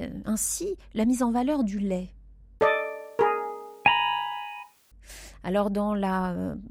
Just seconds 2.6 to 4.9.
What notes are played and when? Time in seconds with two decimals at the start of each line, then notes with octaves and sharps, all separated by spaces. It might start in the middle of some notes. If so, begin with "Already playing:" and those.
2.61 A4 D5 D#5
3.19 G#4 A#4
3.86 G#5 A#5 B5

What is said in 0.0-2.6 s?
ainsi la mise en valeur du lait?